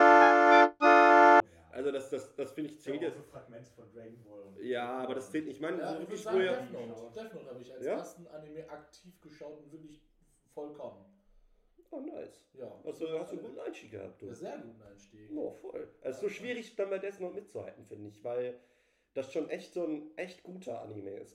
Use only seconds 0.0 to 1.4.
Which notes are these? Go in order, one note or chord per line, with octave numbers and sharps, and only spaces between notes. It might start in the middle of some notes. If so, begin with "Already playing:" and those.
Already playing: D4 F4 A4
G#5
D6
D4 F4 A4 D#6